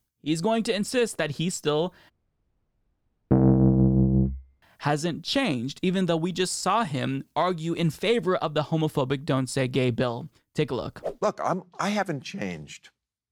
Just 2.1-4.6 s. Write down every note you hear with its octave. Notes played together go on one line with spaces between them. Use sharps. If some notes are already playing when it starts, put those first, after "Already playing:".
C2